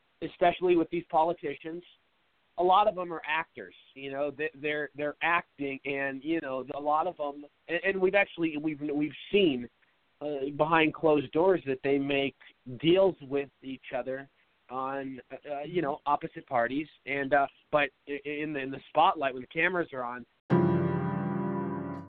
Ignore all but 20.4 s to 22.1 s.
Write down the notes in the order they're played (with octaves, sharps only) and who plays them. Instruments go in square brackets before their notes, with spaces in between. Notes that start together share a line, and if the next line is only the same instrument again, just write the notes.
[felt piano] G2 C#3 E3 F3 G3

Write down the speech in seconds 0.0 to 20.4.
especially with these politicians, a lot of them are actors. You know, they- they're they're acting, and you know, a lot of them, and, and we've actually we've we've seen uh, behind closed doors that they make deals with each other on uh, you know opposite parties and uh but in the in the spotlight when the cameras are on